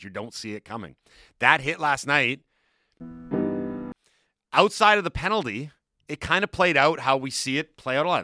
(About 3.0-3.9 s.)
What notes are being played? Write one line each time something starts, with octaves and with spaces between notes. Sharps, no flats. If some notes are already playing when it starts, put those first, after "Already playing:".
Already playing: E3 B3
G2 E3 G3 B3 D#4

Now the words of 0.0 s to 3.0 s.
You don't see it coming. That hit last night,